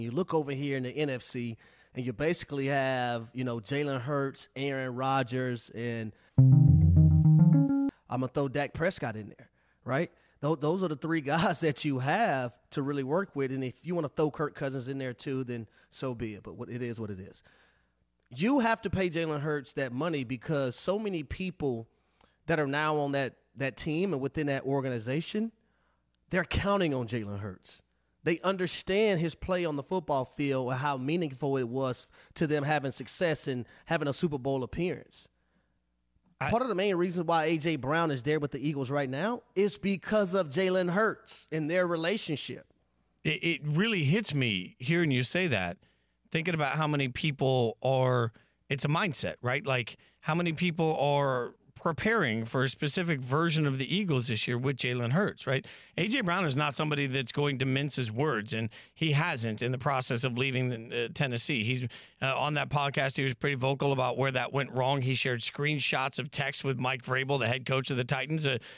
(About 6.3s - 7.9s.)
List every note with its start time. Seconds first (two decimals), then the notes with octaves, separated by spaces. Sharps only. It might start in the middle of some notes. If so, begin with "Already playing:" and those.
6.38 C3
6.52 D#3
6.68 F2
6.81 F2
6.96 D#3
7.11 D#3
7.25 D#3
7.39 F3
7.54 C#4
7.69 C#4